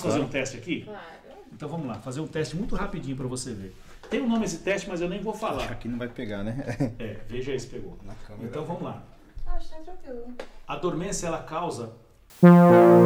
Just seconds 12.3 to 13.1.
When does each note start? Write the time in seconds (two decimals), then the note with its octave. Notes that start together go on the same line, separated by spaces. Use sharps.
12.43 F3
12.69 A#2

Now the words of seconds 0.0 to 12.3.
fazer claro. um teste aqui? Claro. Então vamos lá, fazer um teste muito rapidinho para você ver. Tem um nome esse teste, mas eu nem vou falar. que aqui não vai pegar, né? É, veja aí se pegou. Então vamos lá. Acho que tá tranquilo. A dormência ela causa